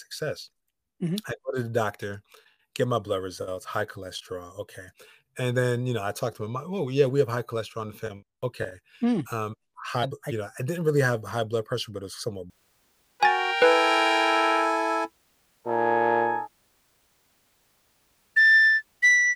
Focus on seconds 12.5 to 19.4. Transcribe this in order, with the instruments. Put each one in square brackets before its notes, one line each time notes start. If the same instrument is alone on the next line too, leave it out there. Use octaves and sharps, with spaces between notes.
[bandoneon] F#4 [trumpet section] A#4 G5 [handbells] G#5 A6
[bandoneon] E4 A4 G#5 [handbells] B4
[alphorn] A#2 [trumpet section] D#4 A4 G#5
[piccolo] A6
B6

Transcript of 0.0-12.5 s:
success. Mm-hmm. I go to the doctor, get my blood results, high cholesterol. Okay. And then, you know, I talked to my mom. Oh, yeah, we have high cholesterol in the family. Okay. Mm. Um, high, you know, I didn't really have high blood pressure, but it was somewhat